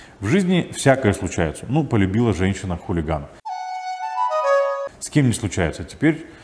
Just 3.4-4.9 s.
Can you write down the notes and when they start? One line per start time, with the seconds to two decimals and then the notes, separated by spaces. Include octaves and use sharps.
3.45 A5
3.49 F#5
4.01 A5
4.16 B5
4.30 D#5
4.43 C#5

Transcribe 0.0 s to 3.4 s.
В жизни всякое случается. Ну, полюбила женщина хулигана.